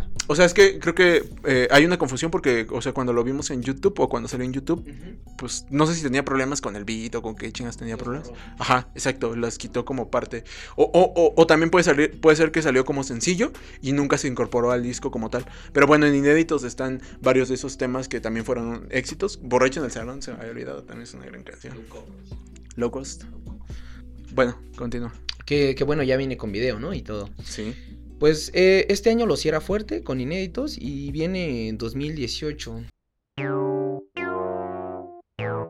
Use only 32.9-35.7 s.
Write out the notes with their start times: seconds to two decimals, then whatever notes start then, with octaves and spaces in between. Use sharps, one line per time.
33.38 C#3 D4 G4
34.17 F#2 F4
35.39 E2 A2